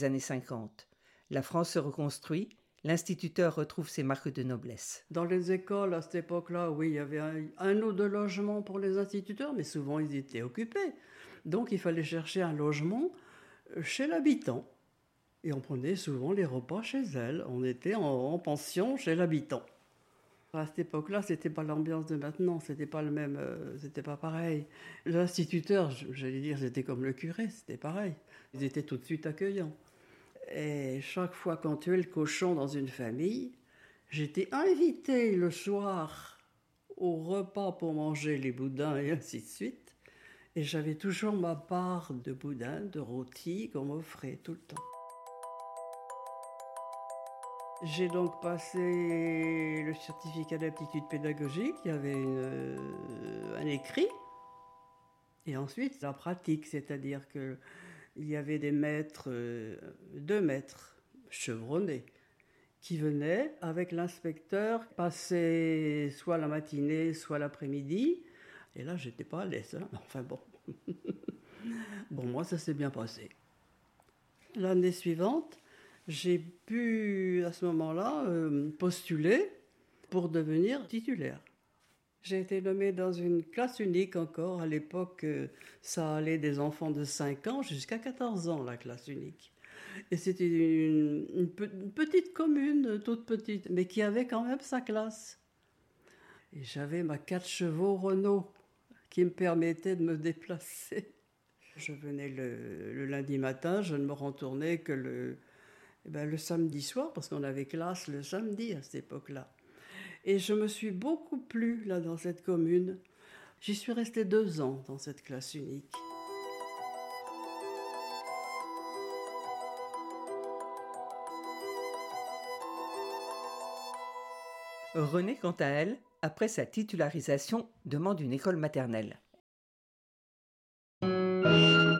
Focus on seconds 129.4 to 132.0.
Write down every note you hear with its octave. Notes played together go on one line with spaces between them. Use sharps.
F#3
E3 G#4 D#5 F6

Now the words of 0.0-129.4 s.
années 50. La France se reconstruit, l'instituteur retrouve ses marques de noblesse. Dans les écoles, à cette époque-là, oui, il y avait un, un deux logements pour les instituteurs, mais souvent ils étaient occupés. Donc il fallait chercher un logement euh, chez l'habitant. Et on prenait souvent les repas chez elle. On était en pension chez l'habitant. À cette époque-là, c'était pas l'ambiance de maintenant, c'était pas le même, euh, c'était pas pareil. L'instituteur, j'allais dire, c'était comme le curé, c'était pareil. Ils étaient tout de suite accueillants. Et chaque fois qu'on tuait le cochon dans une famille, j'étais invité le soir au repas pour manger les boudins et ainsi de suite. Et j'avais toujours ma part de boudin, de rôti qu'on m'offrait tout le temps. J'ai donc passé le certificat d'aptitude pédagogique, il y avait euh, un écrit, et ensuite la pratique, c'est-à-dire qu'il y avait des maîtres, euh, deux maîtres chevronnés, qui venaient avec l'inspecteur passer soit la matinée, soit l'après-midi. Et là, j'étais pas à l'aise. Hein. Enfin bon. bon, moi, ça s'est bien passé. L'année suivante, j'ai pu, à ce moment-là, euh, postuler pour devenir titulaire. J'ai été nommée dans une classe unique encore. À l'époque, euh, ça allait des enfants de 5 ans jusqu'à 14 ans, la classe unique. Et c'était une, petite commune, toute petite, mais qui avait quand même sa classe. Et j'avais ma 4 chevaux Renault qui me permettait de me déplacer. Je venais le, lundi matin, je ne me retournais que le, eh ben, le samedi soir, parce qu'on avait classe le samedi à cette époque-là. Et je me suis beaucoup plu là dans cette commune. J'y suis restée deux ans dans cette classe unique. Renée, quant à elle, après sa titularisation, demande une école maternelle.